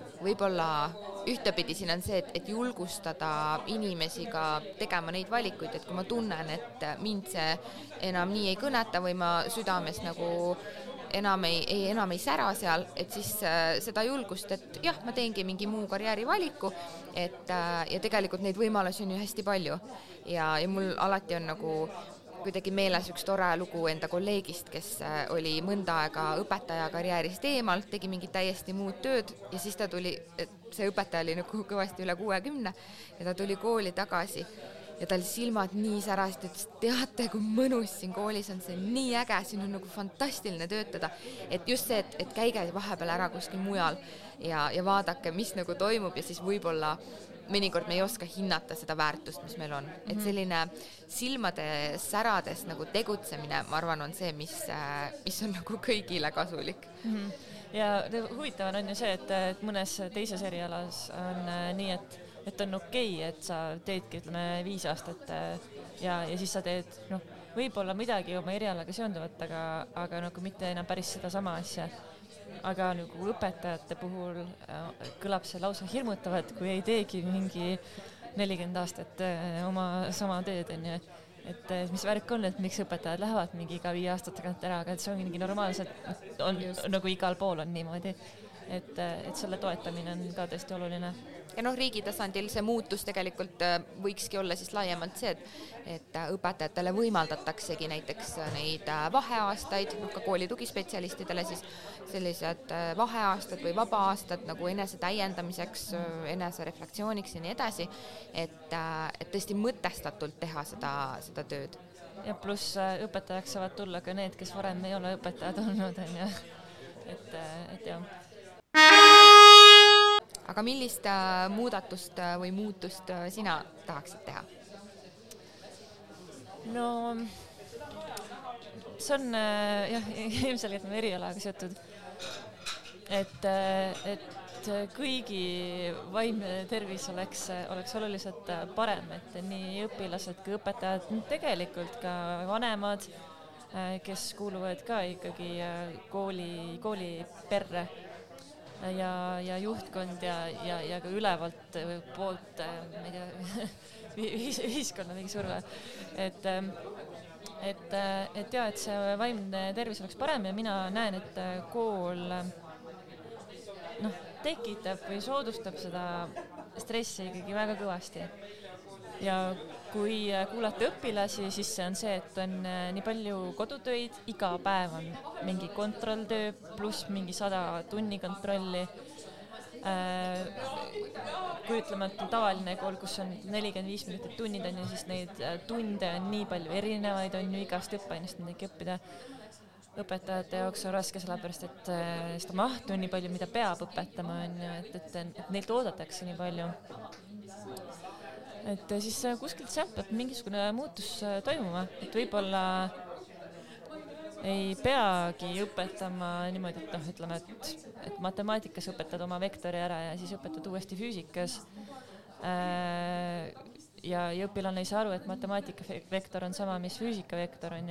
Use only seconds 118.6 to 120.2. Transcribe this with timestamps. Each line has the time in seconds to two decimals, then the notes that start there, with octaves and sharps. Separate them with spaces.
118.76 D#4
118.90 G#4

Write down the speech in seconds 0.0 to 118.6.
võib-olla ühtepidi siin on see, et, et julgustada inimesi ka tegema neid valikuid, et kui ma tunnen, et mind see enam nii ei kõneta või ma südames nagu enam ei, ei, enam ei sära seal, et siis äh, seda julgust, et jah, ma teengi mingi muu karjäärivaliku, et äh, ja tegelikult neid võimalusi on ju hästi palju. ja, ja mul alati on nagu kuidagi meeles üks tore lugu enda kolleegist, kes äh, oli mõnda aega õpetaja karjäärist eemal, tegi mingit täiesti muud tööd ja siis ta tuli, see õpetaja oli nagu kõvasti üle kuuekümne ja ta tuli kooli tagasi ja tal silmad nii särasid, ütles, teate, kui mõnus siin koolis on, see on nii äge, siin on nagu fantastiline töötada. et just see, et, et käige vahepeal ära kuskil mujal ja, ja vaadake, mis nagu toimub ja siis võib-olla mõnikord me ei oska hinnata seda väärtust, mis meil on, et mhm. selline silmade särades nagu tegutsemine, ma arvan, on see, mis, mis on nagu kõigile kasulik mm. -hmm. ja huvitav on ju see, et, et mõnes teises erialas on äh, nii, et, et on okei okay,, et sa teedki, ütleme, viis aastat äh, ja, ja siis sa teed, noh, võib-olla midagi oma erialaga seonduvat, aga, aga nagu mitte enam päris sedasama asja aga nagu õpetajate puhul äh, kõlab see lausa hirmutavalt, kui ei teegi mingi nelikümmend aastat äh, oma sama teed, onju. et mis värk on, et miks õpetajad lähevad mingi iga viie aasta tagant ära, aga et see on mingi normaalselt, on Just. nagu igal pool on niimoodi et, et selle toetamine on ka tõesti oluline. ja noh, riigi tasandil see muutus tegelikult äh, võikski olla siis laiemalt see, et, et äh, õpetajatele võimaldataksegi näiteks äh, neid vaheaastaid, noh ka kooli tugispetsialistidele siis sellised vaheaastad või vaba-aastad nagu enese täiendamiseks, enesereflektsiooniks ja nii edasi, et, et tõesti mõtestatult teha seda, seda tööd. ja pluss õpetajaks saavad tulla ka need, kes varem ei ole õpetajad olnud, on ju. et, et jah